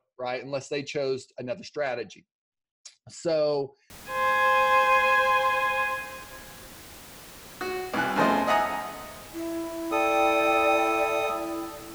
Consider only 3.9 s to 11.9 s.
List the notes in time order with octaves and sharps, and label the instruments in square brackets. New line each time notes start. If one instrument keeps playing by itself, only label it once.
[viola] C5 G#5
[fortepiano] F#4
C2 E3 F#6
E2 C#3 F3 A3 C5 D#5
D#5 E5 F#5 G#5 A#5 D#6
[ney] E4
[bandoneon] A4 D#6 [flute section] D5 G5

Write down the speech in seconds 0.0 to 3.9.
right? Unless they chose another strategy. So,